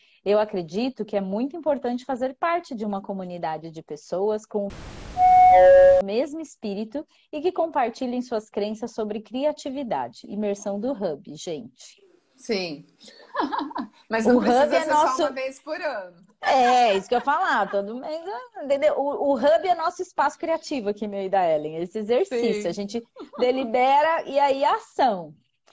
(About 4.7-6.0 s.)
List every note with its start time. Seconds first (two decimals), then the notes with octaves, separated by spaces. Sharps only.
5.17 F#5
5.52 C#5